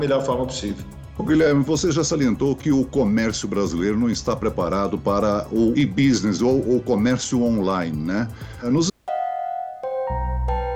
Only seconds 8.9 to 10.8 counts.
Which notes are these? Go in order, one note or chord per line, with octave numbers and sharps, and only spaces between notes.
D#5 F5 F#5
C5 G5
B1 A#5
B4 G5 A5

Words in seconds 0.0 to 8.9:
melhor forma possível. O Guilherme, você já salientou que o comércio brasileiro não está preparado para o e-business ou o comércio online, né? Nos